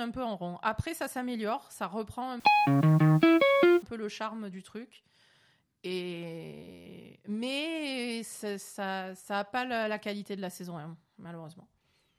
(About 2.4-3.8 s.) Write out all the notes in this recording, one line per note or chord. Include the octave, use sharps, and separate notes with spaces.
G#5
C#3
D#3
D#3
E4
C#5
F4